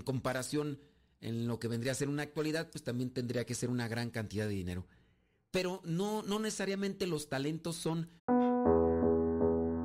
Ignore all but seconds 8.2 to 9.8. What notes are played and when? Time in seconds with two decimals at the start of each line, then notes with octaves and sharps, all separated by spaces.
8.28 B3
8.65 E2
9.02 E2
9.40 E2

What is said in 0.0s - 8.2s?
comparación en lo que vendría a ser una actualidad, pues también tendría que ser una gran cantidad de dinero. Pero no, no necesariamente los talentos son